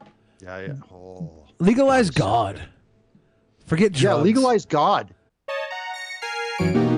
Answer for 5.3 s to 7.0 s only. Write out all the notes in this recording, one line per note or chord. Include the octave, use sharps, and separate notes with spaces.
C#5 D#5 A5
F#5 A#5
A#6 C#7
A#4 G#5 F6 C7
F#2 E3 F#3 C#5 D7
B2 A#3 D#4 F#4 G4